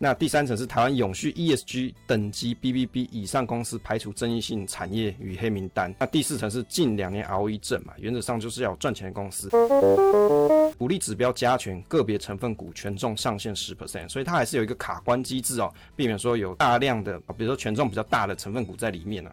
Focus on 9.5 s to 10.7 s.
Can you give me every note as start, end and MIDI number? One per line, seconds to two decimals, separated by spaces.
9.53 9.64 58
9.70 9.81 61
9.82 9.95 43
9.97 10.09 67
10.13 10.28 56
10.29 10.49 50
10.49 10.65 63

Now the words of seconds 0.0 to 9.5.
那第三层是台湾永续 ESG 等级 BBB 以上。上公司排除争议性产业与黑名单。那第四层是近两年 ROE 正嘛，原则上就是要赚钱的公司。